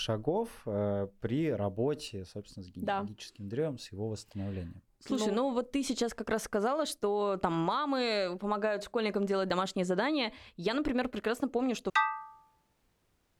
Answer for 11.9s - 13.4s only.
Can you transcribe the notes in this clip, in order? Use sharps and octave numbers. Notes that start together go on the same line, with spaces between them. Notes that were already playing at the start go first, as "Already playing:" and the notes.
A5 D6 D#6 G6 B6 E7